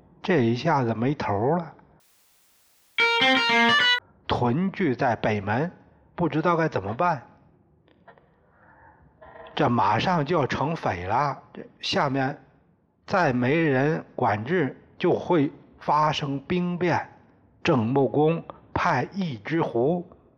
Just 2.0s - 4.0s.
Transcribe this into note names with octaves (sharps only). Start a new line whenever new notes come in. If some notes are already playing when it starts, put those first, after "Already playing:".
A#4
C4
A#4
A#3
D5
B4